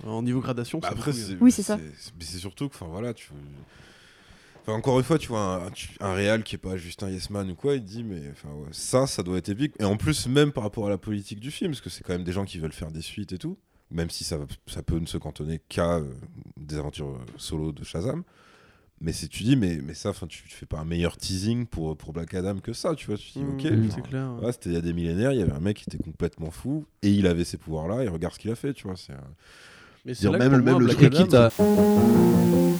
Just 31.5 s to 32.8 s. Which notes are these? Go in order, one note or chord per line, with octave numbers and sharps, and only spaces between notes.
G#3
G#3
A#2
F3
F3
C4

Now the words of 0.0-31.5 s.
En niveau gradation, Bah c'est après, Oui, c'est ça. Mais c'est surtout que, enfin voilà, tu. Enfin, encore une fois, tu vois, un, un réal qui est pas juste un yes man ou quoi, il te dit, mais enfin, ouais, ça, ça doit être épique. Et en plus, même par rapport à la politique du film, parce que c'est quand même des gens qui veulent faire des suites et tout, même si ça, ça peut ne se cantonner qu'à euh, des aventures euh, solo de Shazam. Mais si tu dis, mais, mais ça, enfin, tu, tu fais pas un meilleur teasing pour, pour Black Adam que ça, tu vois. Tu te dis, Mmh, ok, Mmh. c'est clair. ouais, c'était il y a des millénaires, il y avait un mec qui était complètement fou et il avait ces pouvoirs-là et regarde ce qu'il a fait, tu vois. C'est un- Mais c'est Dire là que même- moi, même le Black truc Et Adam, quitte à,